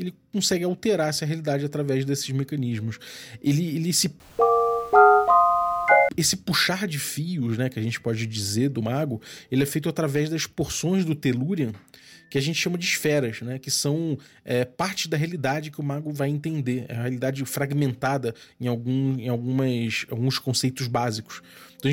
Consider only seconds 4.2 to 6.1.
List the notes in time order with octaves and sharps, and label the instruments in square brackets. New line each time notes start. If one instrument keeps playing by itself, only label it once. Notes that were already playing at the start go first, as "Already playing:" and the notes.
[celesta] A#4 F5 G5 D6
G#4 F#5 A5 D#6 F6
F5 C6 D#6
C#5 D#5 F5 G#5 F#6 C7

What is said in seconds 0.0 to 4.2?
ele consegue alterar essa realidade através desses mecanismos. Ele, ele esse,